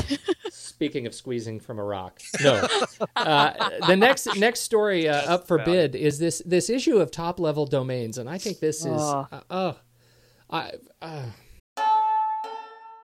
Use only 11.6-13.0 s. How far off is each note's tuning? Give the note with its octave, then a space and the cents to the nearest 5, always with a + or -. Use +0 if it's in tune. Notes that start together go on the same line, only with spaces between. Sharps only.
A4 -20
A4 +25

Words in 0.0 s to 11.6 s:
Speaking of squeezing from a rock, no. Uh, the next next story uh, up for bid is this this issue of top level domains, and I think this is Oh. uh, I uh,